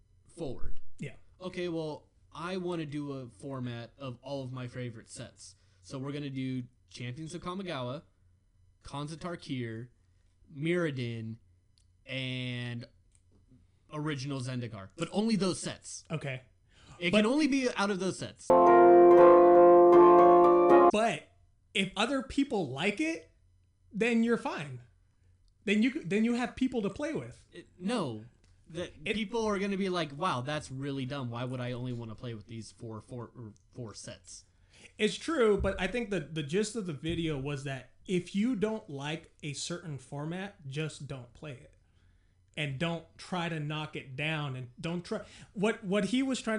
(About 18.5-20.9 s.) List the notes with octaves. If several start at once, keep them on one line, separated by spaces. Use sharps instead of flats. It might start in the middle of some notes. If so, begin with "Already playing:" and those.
Already playing: F3 A3 C4
A#4
C5
F3 A3 D4 B4
C5
F3 A3 D4 C5
C#5
D5
G#3 C#4 F4 D#5